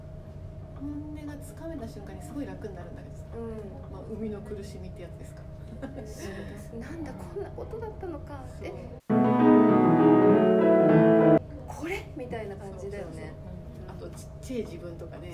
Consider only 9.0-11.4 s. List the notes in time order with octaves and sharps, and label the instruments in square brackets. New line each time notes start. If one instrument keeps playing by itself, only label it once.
[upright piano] B2 [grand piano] A3
[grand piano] A3
B3
[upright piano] G#3 D#4 [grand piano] B3
[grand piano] A3
[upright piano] B2 [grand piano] F#3
[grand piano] E3
[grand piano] E3 [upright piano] G#3 D#4
[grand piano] F#3
G#3
[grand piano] F#3 [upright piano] A3
[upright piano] E4 B4 E5
[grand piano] D#3
[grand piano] E3 [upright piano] A3
[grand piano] D#3 [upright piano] E4 B4